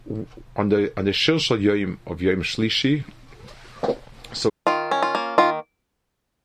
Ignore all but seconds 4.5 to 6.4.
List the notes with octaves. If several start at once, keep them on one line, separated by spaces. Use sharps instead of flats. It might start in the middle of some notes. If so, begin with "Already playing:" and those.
D#3 F4
C#4
F4
A#3
D#3 F4